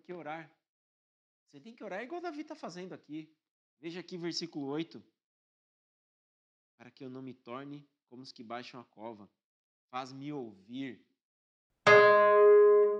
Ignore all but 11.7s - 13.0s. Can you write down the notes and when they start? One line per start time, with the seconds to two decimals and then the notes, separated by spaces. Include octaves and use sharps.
11.87 G#3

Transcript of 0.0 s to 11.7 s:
que orar? Você tem que orar igual Davi está fazendo aqui. Veja aqui versículo 8. Para que eu não me torne como os que baixam a cova. Faz-me ouvir.